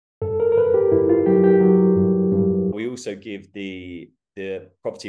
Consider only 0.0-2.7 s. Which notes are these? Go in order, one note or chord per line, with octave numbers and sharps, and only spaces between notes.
G2 A4
A#4
A#4
G2 B4
G4
G2 E4
F4
F#3 G4
G4
F#3
G2
G2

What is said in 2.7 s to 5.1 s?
we also give the the property